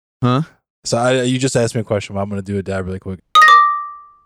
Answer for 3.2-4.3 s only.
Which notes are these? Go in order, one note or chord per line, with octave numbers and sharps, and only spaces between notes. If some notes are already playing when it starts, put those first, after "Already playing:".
D#6
A#6
D6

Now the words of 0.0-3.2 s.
Huh? So I, you just asked me a question, I'm gonna do a dab really quick.